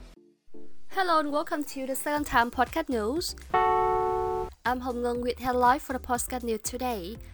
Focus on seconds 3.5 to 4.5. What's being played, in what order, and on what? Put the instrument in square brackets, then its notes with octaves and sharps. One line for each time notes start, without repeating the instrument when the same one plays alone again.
[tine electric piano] F#4 A4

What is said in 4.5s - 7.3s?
I'm Hồng Ngân with headline for the podcast news today,